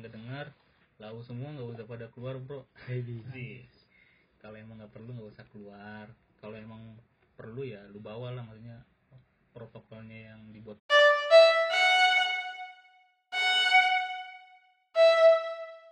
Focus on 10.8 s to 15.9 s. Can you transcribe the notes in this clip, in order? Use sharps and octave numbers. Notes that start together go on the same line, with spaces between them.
D5
E5
F#5
F#5
E5